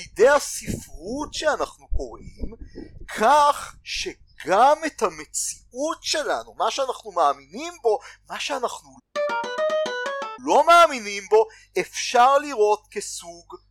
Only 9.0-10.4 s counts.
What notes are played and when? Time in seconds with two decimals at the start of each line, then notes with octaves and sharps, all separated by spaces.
9.15 D5
9.29 A#4
9.44 B4
9.58 D#5
9.70 D#5
9.86 B4
10.06 C#5
10.22 A4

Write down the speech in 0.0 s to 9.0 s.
ידי הספרות שאנחנו קוראים כך שגם את המציאות שלנו, מה שאנחנו מאמינים בו, מה שאנחנו